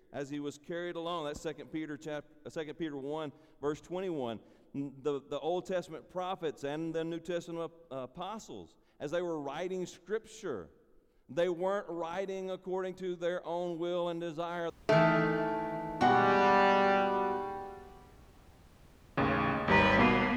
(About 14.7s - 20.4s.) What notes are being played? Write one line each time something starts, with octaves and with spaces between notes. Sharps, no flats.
D#3 E3 A3
B2 G3 G#3 F#4 F#5
A1 D#2 C#3
G#1 D#2 G3 B4 A#5
B2 A#3 B3 C7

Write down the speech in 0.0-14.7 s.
as he was carried along, that's 2 Peter, chapter, uh, 2 Peter 1, verse 21, the, the Old Testament prophets and the New Testament uh, apostles, as they were writing Scripture, they weren't writing according to their own will and desire.